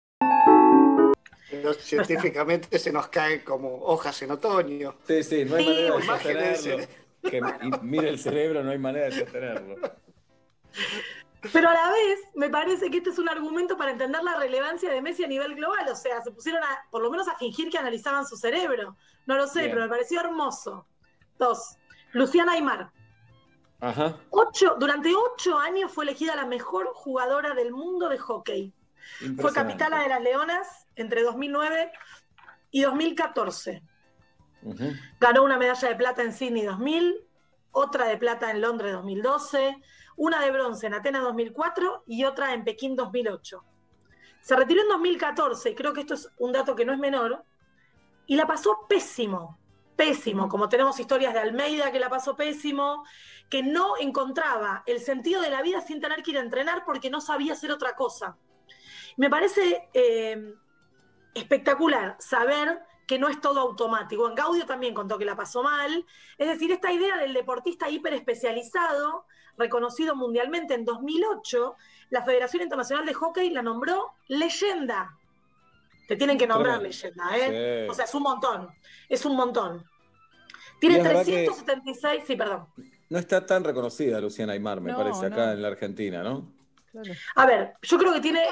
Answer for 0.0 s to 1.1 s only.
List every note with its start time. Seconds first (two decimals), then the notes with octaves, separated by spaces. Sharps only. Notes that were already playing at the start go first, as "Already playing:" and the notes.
0.21 C4 A5
0.31 G#5
0.40 A5
0.47 D#4 F#4 A4
0.72 C#4
0.97 E4 G#4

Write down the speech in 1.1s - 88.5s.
Pero científicamente se nos caen como hojas en otoño. Sí, sí, no hay Sí, manera de sostenerlo. Que, y mire el cerebro, no hay manera de sostenerlo. Pero a la vez, me parece que este es un argumento para entender la relevancia de Messi a nivel global. O sea, se pusieron a, por lo menos a fingir que analizaban su cerebro. No lo sé, Bien. pero me pareció hermoso. Dos, Luciana Aymar. Ajá. Ocho, durante ocho años fue elegida la mejor jugadora del mundo de hockey. Fue capitana de las Leonas entre 2009 y 2014. Ujú. Ganó una medalla de plata en Sydney 2000, otra de plata en Londres 2012, una de bronce en Atenas 2004 y otra en Pekín 2008. Se retiró en 2014, y creo que esto es un dato que no es menor, y la pasó pésimo, pésimo, como tenemos historias de Almeida que la pasó pésimo, que no encontraba el sentido de la vida sin tener que ir a entrenar porque no sabía hacer otra cosa. Me parece eh, espectacular saber que no es todo automático. En Gaudio también contó que la pasó mal. Es decir, esta idea del deportista hiperespecializado, reconocido mundialmente en 2008, la Federación Internacional de Hockey la nombró leyenda. Te tienen que nombrar leyenda, ¿eh? Sí. O sea, es un montón. Es un montón. Tiene es verdad que- 376, sí, perdón. No está tan reconocida Luciana Aymar, me No, parece, acá no. en la Argentina, ¿no? A ver, yo creo que tiene.